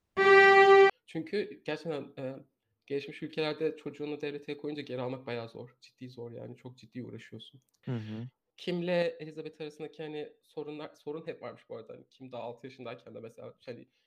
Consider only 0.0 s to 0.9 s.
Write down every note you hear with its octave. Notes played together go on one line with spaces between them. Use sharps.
G4